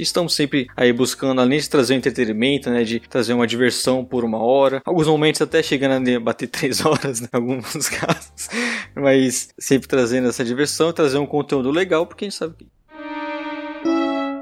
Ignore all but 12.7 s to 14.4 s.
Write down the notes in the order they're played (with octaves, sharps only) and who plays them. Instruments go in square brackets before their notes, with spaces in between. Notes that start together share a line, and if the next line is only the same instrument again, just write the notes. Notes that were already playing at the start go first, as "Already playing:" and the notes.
[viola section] D4 D#4
[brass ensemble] C#4 [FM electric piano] E4 [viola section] E5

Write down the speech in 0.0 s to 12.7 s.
Estamos sempre aí buscando, além de trazer um entretenimento, né, de trazer uma diversão por uma hora, alguns momentos até chegando a bater três horas, né, em alguns casos, mas sempre trazendo essa diversão e trazer um conteúdo legal, porque a gente sabe que